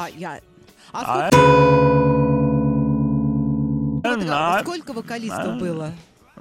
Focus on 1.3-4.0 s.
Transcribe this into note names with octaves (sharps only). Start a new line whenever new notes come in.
D2 C#3 B4